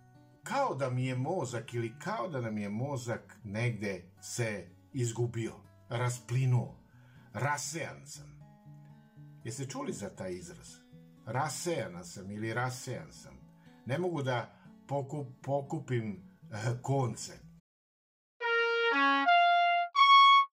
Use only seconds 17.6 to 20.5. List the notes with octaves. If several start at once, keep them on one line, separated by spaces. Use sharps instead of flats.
A#4
C#4
F5
C#6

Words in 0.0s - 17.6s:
kao da mi je mozak ili kao da nam je mozak negde se izgubio, rasplinuo, rasejan sam. Jeste čuli za taj izraz? Rasejana sam ili rasejan sam. Ne mogu da pokup, pokupim uh, konce.